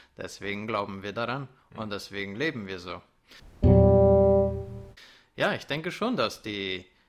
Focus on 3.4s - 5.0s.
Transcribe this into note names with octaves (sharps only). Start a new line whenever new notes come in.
E2 A#2 F#3 G3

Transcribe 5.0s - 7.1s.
Ja, ich denke schon, dass die